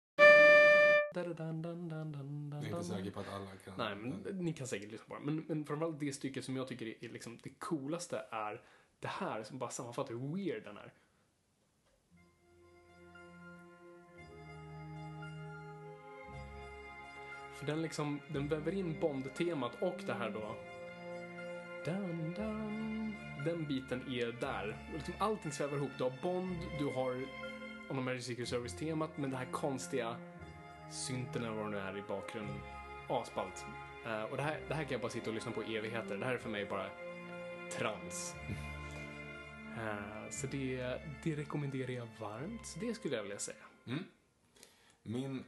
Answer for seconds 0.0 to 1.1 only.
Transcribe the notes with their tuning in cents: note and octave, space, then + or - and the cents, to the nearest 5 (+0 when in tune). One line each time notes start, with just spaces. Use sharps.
D5 +20